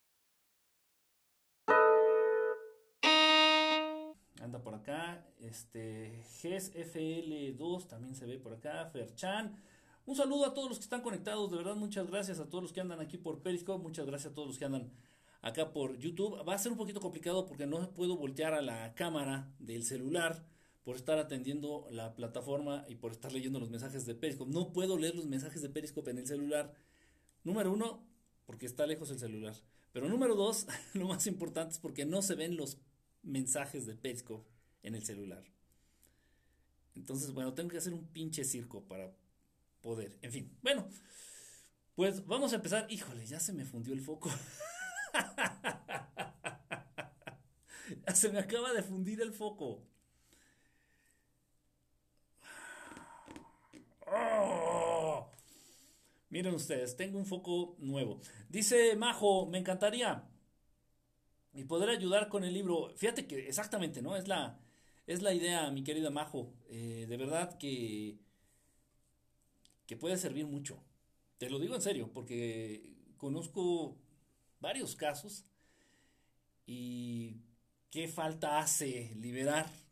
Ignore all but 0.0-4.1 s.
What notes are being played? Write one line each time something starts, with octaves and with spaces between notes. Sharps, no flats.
A4 B4 D#5
D#4